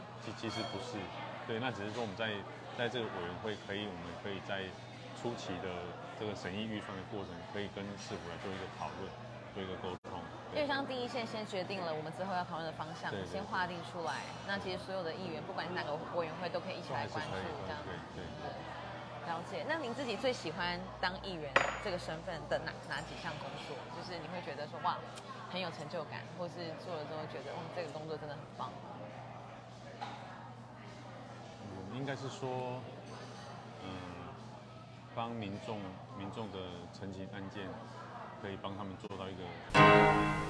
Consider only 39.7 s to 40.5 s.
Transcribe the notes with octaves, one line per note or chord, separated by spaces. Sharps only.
G#2 D#3 G#3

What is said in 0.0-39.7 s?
其其实不是，对，那只是说我们在在这个委员会，可以我们可以在初期的这个审议预算的过程，可以跟市府来做一个讨论，做一个沟通。因为像第一线先决定了我们之后要讨论的方向，先划定出来。那其实所有的议员，不管是哪个委员会，都可以一起来关注，这样。对对对。了解，那您自己最喜欢当议员这个身份的哪哪几项工作？就是你会觉得说哇，很有成就感，或是做了之后觉得，嗯，这个工作真的很棒。我，应该是说，嗯，帮民众民众的陈情案件可以帮他们做到一个